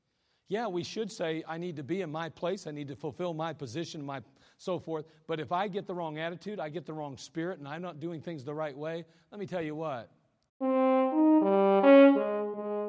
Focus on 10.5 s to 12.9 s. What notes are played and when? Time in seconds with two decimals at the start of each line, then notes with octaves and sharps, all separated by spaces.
10.62 C4
11.12 D#4
11.42 G3
11.83 C#4
12.16 G#3
12.55 G#3